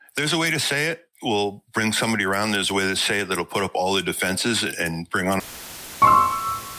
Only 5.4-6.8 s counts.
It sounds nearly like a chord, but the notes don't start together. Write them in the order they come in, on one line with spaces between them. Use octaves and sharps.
C#6 C6 E6